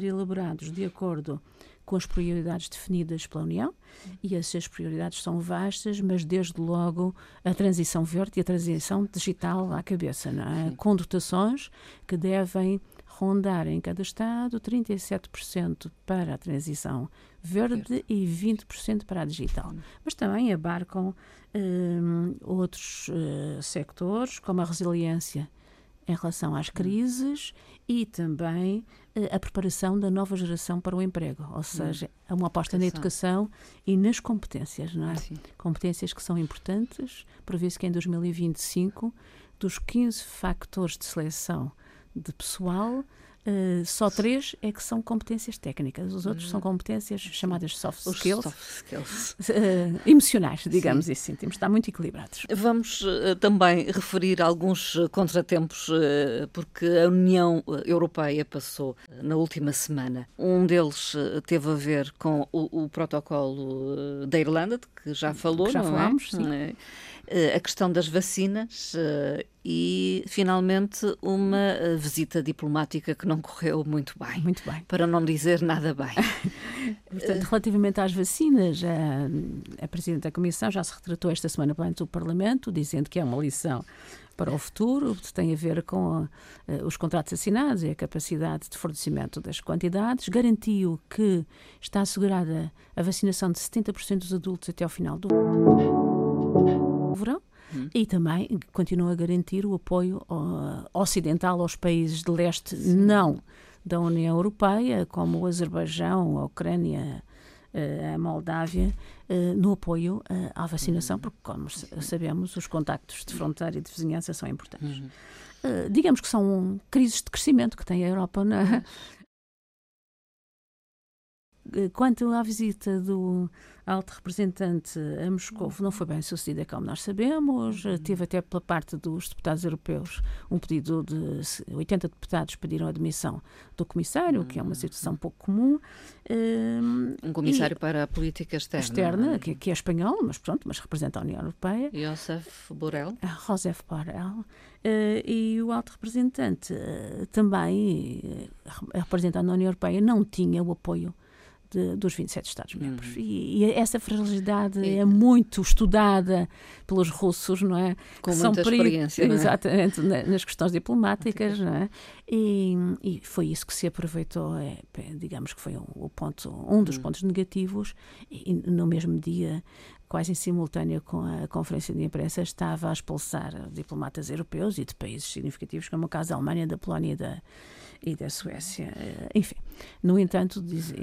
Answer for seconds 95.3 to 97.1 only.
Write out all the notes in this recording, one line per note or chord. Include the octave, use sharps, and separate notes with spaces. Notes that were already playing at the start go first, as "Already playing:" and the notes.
Already playing: E3 A3 E4
F#2 D3 A3 F#4
F#2 D3 F#3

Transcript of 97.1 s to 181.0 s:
verão Hum. E também continua a garantir o apoio ocidental aos países de leste, Sim. não da União Europeia, como o Azerbaijão, a Ucrânia, eh, a Moldávia, eh, no apoio eh, à vacinação, uhum. porque, como sabemos, os contactos de fronteira e de vizinhança são importantes. Uhum. Digamos que são crises de crescimento que tem a Europa na, Quanto à visita do alto representante a Moscou, não foi bem sucedida, como nós sabemos. Uhum. Teve até pela parte dos deputados europeus um pedido de 80 deputados pediram a admissão do comissário, que é uma situação pouco comum. Hum, um comissário e, para a política externa. Externa, que, que, é espanhol, mas pronto, mas representa a União Europeia. Josef Borrell. Josef Borrell. E o alto representante também, representando a União Europeia, não tinha o apoio de, dos 27 Estados-membros. Uhum. E, e, essa fragilidade é muito estudada pelos russos, não é? Com que muita experiência, não é? Exatamente, nas questões diplomáticas, não é? E, e, foi isso que se aproveitou, é, digamos que foi um, o ponto, um dos uhum. pontos negativos, e no mesmo dia quase em simultâneo com a conferência de imprensa, estava a expulsar diplomatas europeus e de países significativos, como o caso da Alemanha, da Polónia e da, e da Suécia. Eh, enfim, no entanto, diz,